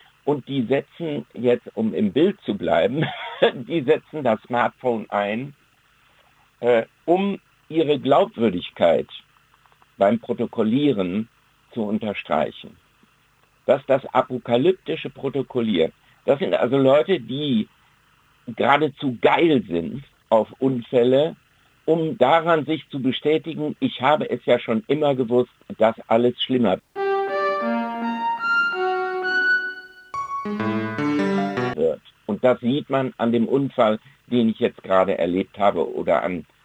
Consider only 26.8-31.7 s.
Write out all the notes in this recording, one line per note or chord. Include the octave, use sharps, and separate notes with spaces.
G4
D5
A#3
A#5
F6
F#4
F#6
C#6
G#3
A2
D3
G3
F5
B2